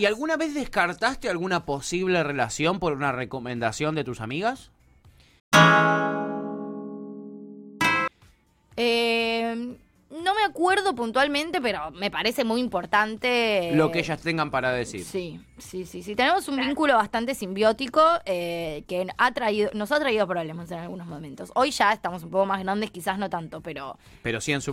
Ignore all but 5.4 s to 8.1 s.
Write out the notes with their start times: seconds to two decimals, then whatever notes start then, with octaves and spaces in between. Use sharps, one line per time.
5.53 E3 G#3 A3 C#4
7.81 E4 C5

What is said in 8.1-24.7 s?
Eh, no me acuerdo puntualmente, pero me parece muy importante. Lo que ellas tengan para decir. Sí, sí, sí, sí. Tenemos un vínculo bastante simbiótico eh, que ha traído, nos ha traído problemas en algunos momentos. Hoy ya estamos un poco más grandes, quizás no tanto, pero Pero sí en su